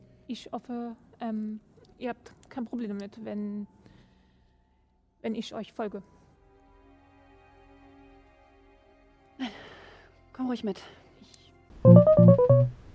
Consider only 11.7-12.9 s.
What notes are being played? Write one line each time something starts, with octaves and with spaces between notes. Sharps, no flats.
A#2 F3 C5
D5
D#5
A#2 F3 D5
C#5
B4
B2 C#5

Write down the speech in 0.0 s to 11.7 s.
Ich hoffe, ähm, ihr habt kein Problem damit, wenn, wenn ich euch folge. Komm ruhig mit. Ich